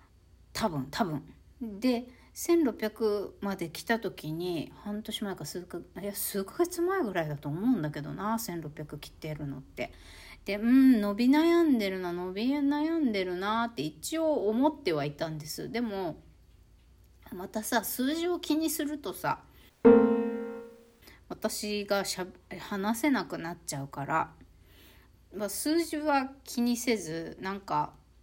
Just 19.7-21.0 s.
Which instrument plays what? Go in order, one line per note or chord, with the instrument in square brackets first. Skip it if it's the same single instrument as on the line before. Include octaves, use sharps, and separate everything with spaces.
[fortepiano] A3 A#3 C4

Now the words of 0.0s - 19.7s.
多分多分で1600まで来た時に半年前か数かいや数ヶ月前ぐらいだと思うんだけどな1600切ってるのって。でうん伸び悩んでるな伸び悩んでるなって一応思ってはいたんです。でもまたさ数字を気にするとさ